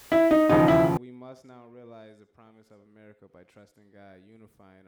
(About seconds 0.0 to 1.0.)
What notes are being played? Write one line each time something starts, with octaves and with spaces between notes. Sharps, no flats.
E4
D#4
E1 D#2 C#3 F3 D#4
E4